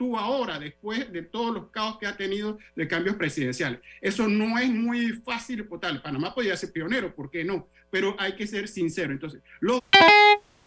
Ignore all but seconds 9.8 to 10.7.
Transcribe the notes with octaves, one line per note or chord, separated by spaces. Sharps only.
G4
E4
G#4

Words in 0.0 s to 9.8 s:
tuvo ahora, después de todos los caos que ha tenido de cambios presidenciales. Eso no es muy fácil tal. Panamá podría ser pionero, ¿por qué no? Pero hay que ser sincero. Entonces, los